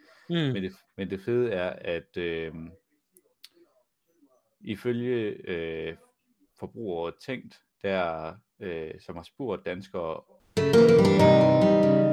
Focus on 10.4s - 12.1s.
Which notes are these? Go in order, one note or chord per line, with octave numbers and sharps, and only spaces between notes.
C#3 A3
E3 A#3
A#3
G3
D4
C3 D#4
E3
G3
C#3